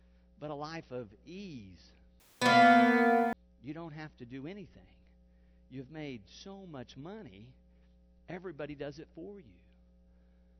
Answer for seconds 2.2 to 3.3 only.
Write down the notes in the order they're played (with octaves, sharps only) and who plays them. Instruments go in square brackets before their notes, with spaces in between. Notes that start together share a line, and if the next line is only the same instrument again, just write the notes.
[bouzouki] A#3 B3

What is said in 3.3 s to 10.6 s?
You don't have to do anything. You've made so much money, everybody does it for you.